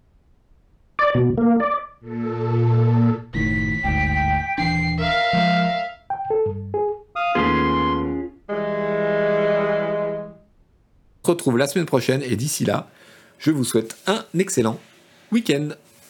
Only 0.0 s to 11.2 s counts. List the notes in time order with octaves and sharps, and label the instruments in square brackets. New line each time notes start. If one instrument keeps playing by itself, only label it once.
[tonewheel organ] D5
B2
A#3
D5
[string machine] A#2 A4
[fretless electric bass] F#1 A2 D#3 [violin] B6
[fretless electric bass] G1 D2 G#2 [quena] G5
[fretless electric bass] D#1 E3 D4 [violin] C7
[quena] A#4 [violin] E5 F5
[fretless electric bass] F3 G#3 [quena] A#4
[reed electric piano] G5
A4
G2
G#4
[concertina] F5 D#6
[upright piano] D#2 A3 B3 [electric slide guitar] C#4 F4 G#4 [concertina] C6
[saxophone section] E3 G3 G#3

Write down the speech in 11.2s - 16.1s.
retrouve la semaine prochaine et d'ici là, je vous souhaite un excellent week-end.